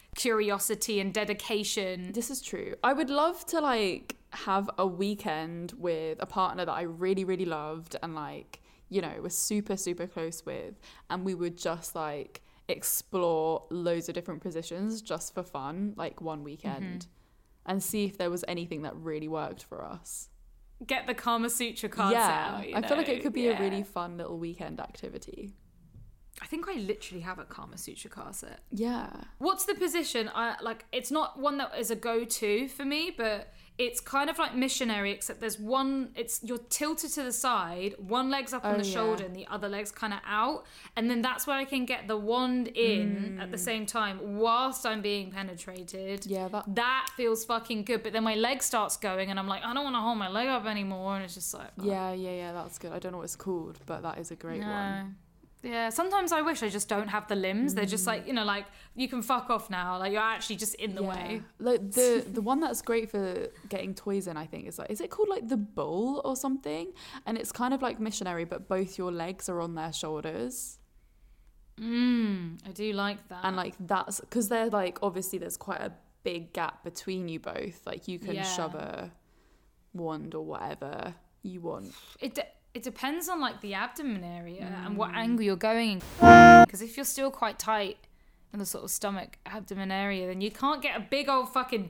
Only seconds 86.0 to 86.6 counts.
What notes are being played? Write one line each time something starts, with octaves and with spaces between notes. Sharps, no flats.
D#2 D#3 A#3 F4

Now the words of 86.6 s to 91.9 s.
Because if you're still quite tight in the sort of stomach abdomen area, then you can't get a big old fucking